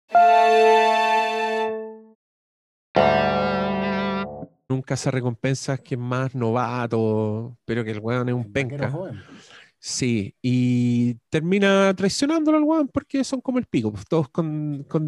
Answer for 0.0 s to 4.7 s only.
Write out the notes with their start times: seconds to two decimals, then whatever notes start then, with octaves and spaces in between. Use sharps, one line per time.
0.15 A3 F5 A5
2.96 D2 G#2 G3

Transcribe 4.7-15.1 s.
un cazarrecompensas que es más novato, pero que el weón es un el penca. joven. Sí, y termina traicionándolo al weón porque son como el pico, pues, todos con, con